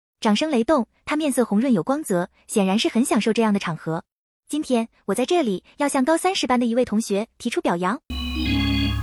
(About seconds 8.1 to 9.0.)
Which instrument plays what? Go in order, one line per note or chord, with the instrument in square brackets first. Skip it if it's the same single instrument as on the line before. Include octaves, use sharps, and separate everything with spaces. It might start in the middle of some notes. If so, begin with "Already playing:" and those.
Already playing: [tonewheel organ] C#2 B3
D#4
G#2 G#3 C#4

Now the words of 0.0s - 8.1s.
掌声雷动，他面色红润有光泽，显然是很享受这样的场合。今天我在这里要向高三十班的一位同学提出表扬。